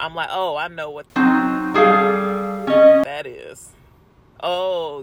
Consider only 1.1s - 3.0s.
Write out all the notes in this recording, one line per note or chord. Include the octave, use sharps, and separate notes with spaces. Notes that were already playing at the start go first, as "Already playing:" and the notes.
F#3 C4 D#4
G3 G#4 A4 F5
C#4 D#5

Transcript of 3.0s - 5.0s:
that is. Oh,